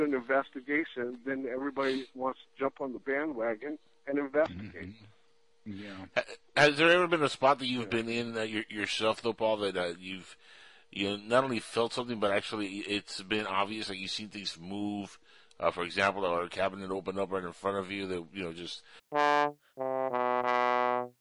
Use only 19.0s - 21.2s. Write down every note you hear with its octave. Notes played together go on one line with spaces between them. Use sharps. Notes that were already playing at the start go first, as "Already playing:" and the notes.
D3
C3
B2
B2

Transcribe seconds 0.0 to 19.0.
an investigation. Then everybody wants to jump on the bandwagon and investigate. Yeah. Has there ever been a spot that you've been in uh, your, yourself, though, Paul, that uh, you've you know, not only felt something, but actually it's been obvious, like you've seen things move? Uh, for example, or a cabinet open up right in front of you. That you know, just